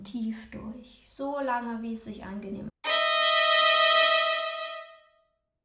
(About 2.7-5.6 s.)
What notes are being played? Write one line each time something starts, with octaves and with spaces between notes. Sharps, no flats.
D#5 E5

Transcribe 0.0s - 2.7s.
tief durch. So lange, wie es sich angenehm